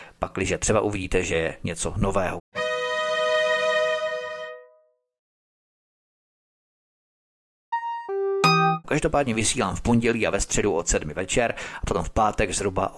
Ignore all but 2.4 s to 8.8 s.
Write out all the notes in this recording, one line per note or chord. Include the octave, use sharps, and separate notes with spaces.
B4 D#5
A#5
G4
E3 G4 G5 D#6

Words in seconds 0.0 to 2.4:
pakliže třeba uvidíte, že je něco nového.